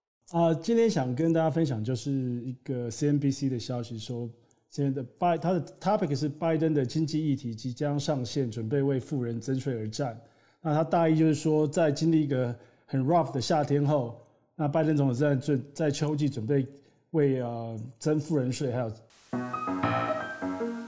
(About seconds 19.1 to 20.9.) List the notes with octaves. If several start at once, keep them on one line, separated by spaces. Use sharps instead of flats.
B2
D#6
F#2
A#1
D#5
G6
F#2
A#3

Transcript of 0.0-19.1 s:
啊，今天想跟大家分享就是一个 CNBC 的消息，说 现在的拜他的 topic 是拜登的经济议题即将上线，准备为富人增税而战。那他大意就是说，在经历一个 很 rough 的夏天后，那拜登总统在准在秋季准备为呃增富人税还有